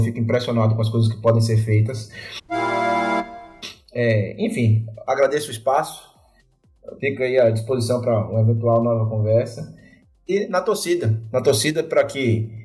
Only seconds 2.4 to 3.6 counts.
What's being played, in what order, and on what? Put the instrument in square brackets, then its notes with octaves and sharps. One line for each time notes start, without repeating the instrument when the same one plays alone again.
[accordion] A#2 G3 E4 F5